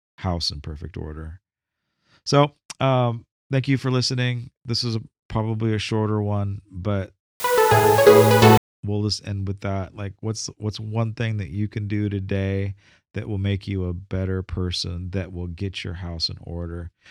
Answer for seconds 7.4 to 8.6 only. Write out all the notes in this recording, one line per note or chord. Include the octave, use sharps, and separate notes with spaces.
B4
A4
A2 G#4
C#5
A2 G#4 B4
B4
A2 F#4 A4